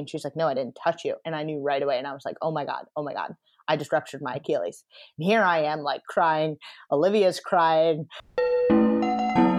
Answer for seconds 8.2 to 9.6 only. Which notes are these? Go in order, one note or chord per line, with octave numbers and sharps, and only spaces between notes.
B4
A3 C#4 E4
F#5
F#5
F#5
F#3 B3 E4 A5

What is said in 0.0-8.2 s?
And she's like, No, I didn't touch you. And I knew right away. And I was like, Oh my God, oh my God. I just ruptured my Achilles. And here I am, like crying. Olivia's crying.